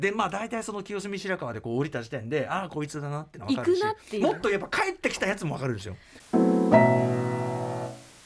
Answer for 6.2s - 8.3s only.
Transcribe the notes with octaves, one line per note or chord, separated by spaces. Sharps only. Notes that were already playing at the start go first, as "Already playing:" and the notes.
F#3 A3 B3 C4 E4
A1 B2 E5 A#5 B6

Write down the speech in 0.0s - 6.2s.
で、まあ大体その清澄白河でこう降りた時点で、ああこいつだなっての分かるし、行くなっていう。もっとやっぱ帰ってきたやつも分かるんですよ。